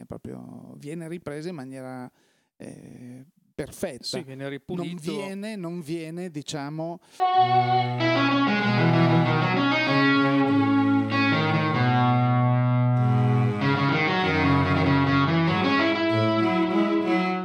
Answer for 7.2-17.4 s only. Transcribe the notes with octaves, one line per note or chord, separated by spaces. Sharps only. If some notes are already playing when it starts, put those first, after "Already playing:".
Already playing: F#4
B2
E4
C#4
C#4
G#3
B2 G#3
E3
E3
E3
D#3
F#3
C#4
D#4
C#3 C#4
C#3
A2
C#4
D#3
D#3
B2
G#2
C#3
C#3
E3
D#3
F#3
F#2 D#3
C#3
C#3
D#3
C#3
C#3
E3
G#2 F#3
C#4
E4
E4
A2
F#3
G#3
F#3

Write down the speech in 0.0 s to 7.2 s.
proprio, viene ripresa in maniera eh, perfetta. Sì, viene ripulito. Non viene, non viene diciamo,